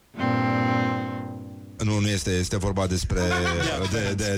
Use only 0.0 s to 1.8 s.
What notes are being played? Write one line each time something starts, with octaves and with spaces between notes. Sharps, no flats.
G2 A#2 C4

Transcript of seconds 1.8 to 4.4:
nu, nu este, este vorba despre de, de,